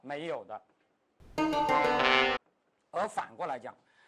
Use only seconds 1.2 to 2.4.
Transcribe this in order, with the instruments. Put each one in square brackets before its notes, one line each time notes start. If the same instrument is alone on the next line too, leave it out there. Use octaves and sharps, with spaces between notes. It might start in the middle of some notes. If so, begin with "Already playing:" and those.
[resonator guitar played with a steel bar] D#4
D4
[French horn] D3 [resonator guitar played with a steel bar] C4
[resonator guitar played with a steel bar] B3
[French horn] C3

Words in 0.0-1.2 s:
没有的。